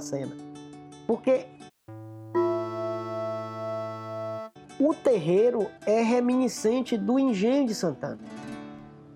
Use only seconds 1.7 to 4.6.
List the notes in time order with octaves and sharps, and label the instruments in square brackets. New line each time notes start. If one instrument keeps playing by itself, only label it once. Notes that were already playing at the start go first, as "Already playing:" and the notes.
[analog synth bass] A2
[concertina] A3 E5 [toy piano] F4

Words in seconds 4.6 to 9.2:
o terreiro é reminiscente do engenho de Santana.